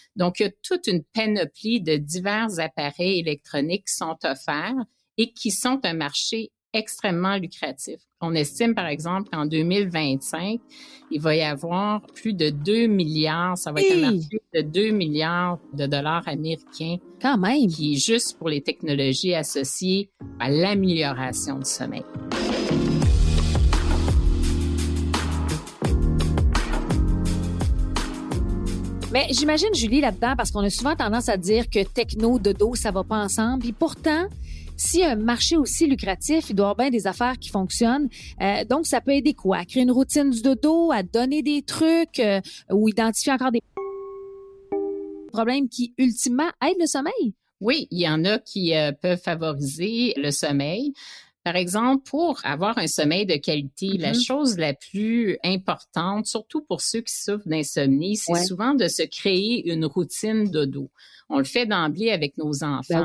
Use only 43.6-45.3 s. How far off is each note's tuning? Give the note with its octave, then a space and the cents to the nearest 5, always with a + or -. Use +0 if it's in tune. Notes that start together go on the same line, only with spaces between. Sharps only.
G4 +0 C#6 -20
D#4 +0 G4 +25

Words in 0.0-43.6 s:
Donc, il y a toute une panoplie de divers appareils électroniques qui sont offerts et qui sont un marché extrêmement lucratif. On estime, par exemple, qu'en 2025, il va y avoir plus de 2 milliards, ça va être un marché de 2 milliards de dollars américains. Quand même. Qui est juste pour les technologies associées à l'amélioration du sommeil. Mais j'imagine, Julie, là-dedans, parce qu'on a souvent tendance à dire que techno, dodo, ça va pas ensemble. Et pourtant, si un marché aussi lucratif, il doit avoir bien des affaires qui fonctionnent. Euh, donc, ça peut aider quoi? À créer une routine du dodo, à donner des trucs euh, ou identifier encore des